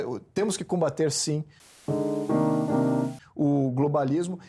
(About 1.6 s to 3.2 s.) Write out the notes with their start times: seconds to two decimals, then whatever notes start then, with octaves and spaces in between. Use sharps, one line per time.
1.88 D3 G#3 D#4
2.28 C3 D#3 A#3 D4
2.68 C3 D#3 A#3 D4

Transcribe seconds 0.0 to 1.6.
temos que combater sim